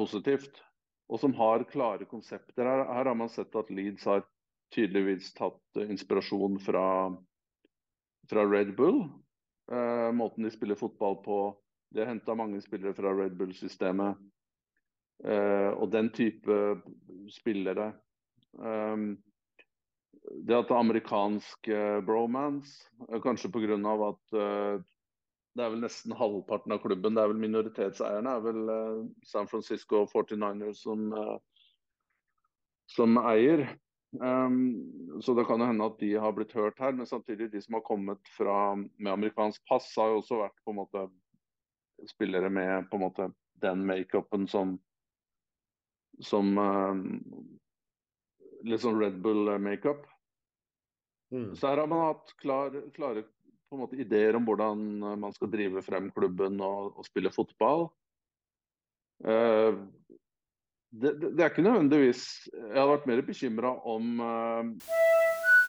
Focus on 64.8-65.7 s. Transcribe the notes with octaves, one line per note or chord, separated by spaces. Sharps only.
E5
F#6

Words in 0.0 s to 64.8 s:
positivt. Og som har klare konsepter. Her, her har man sett at Leeds har tydeligvis tatt inspirasjon fra, fra Red Bull. Eh, måten de spiller fotball på. De har henta mange spillere fra Red Bull-systemet. Eh, og den type spillere. Um, det at det er amerikansk bromance, kanskje pga. at det er vel nesten halvparten av klubben, det er vel minoritetseierne, Det er vel San Francisco 49ers som, som eier. Um, så det kan jo hende at de har blitt hørt her, men samtidig de som har kommet fra, med amerikansk pass, har jo også vært på en måte spillere med på en måte den makeupen som som um, litt sånn Red Bull-makeup. Mm. Så her har man hatt klar, klare på en måte, ideer om hvordan man skal drive frem klubben og, og spille fotball. Uh, det, det, det, er ikke nødvendigvis Jeg hadde vært mer bekymra om uh,